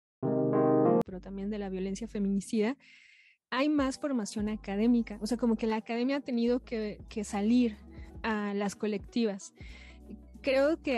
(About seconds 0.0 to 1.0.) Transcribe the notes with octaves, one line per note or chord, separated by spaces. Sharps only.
C3 D#3 G#3
C3 D#3 G#3
F3 A#3 F4